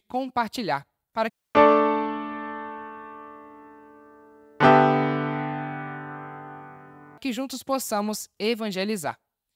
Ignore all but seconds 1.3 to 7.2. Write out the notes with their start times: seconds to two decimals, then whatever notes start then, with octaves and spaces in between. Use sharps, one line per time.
1.55 A3 D4 A4 D5
4.60 D3 B3 G4 E5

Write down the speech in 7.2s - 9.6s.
que juntos possamos evangelizar.